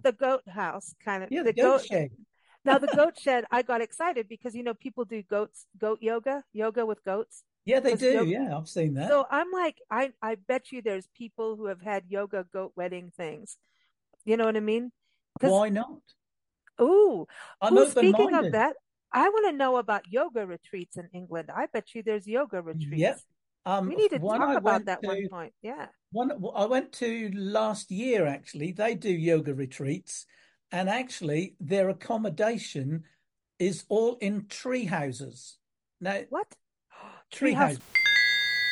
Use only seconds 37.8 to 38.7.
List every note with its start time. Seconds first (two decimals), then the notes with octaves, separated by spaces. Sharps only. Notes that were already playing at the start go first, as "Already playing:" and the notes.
37.95 C7
38.06 G#6
38.16 B6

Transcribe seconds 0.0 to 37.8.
the goat house kind of Yeah, the the goat goat, shed. now the goat shed, I got excited because, you know, people do goats, goat yoga, yoga with goats. Yeah, they do. yoga, Yeah, I've seen that. So I'm like, I I bet you there's people who have had yoga goat wedding things. You know what I mean? Why not? ooh, I'm ooh, speaking of that, I want to know about yoga retreats in England. I bet you there's yoga Yep. retreats. Um, We need to one talk I about that one point. Yeah. One I went to last year, actually. They do yoga retreats, and actually, their accommodation is all in tree houses. Now, What? tree Treehouse houses.